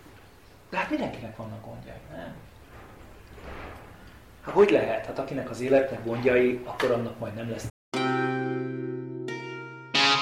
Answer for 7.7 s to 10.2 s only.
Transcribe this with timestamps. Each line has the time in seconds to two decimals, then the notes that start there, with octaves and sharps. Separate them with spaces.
7.94 C3 E4 F#4 G5
9.28 A#4
9.95 C#3 G#5 C6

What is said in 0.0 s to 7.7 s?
de hát mindenkinek vannak gondjai, nem? Hát hogy lehet? Hát akinek az életnek gondjai, akkor annak majd nem lesz.